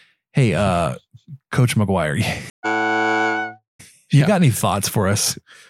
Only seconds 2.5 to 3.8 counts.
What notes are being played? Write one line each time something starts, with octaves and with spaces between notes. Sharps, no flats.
A2 F#5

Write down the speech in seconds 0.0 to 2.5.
hey, uh, Coach McGuire,